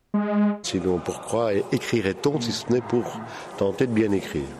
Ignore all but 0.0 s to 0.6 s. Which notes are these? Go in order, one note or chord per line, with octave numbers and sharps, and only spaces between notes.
G#3